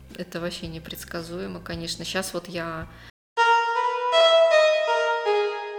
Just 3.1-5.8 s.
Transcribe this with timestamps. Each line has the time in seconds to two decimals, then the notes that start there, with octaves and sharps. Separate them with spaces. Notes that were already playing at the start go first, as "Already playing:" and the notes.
3.38 A#4
3.76 B4
4.13 E5
4.51 D#5
4.88 A#4
5.26 G#4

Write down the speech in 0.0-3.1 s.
Это вообще непредсказуемо, конечно. Сейчас вот я